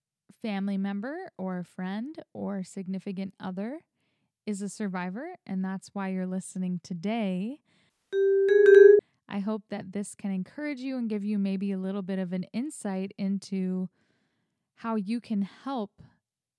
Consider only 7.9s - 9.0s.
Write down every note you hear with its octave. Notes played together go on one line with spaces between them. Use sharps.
G4
G#4
G4
G#4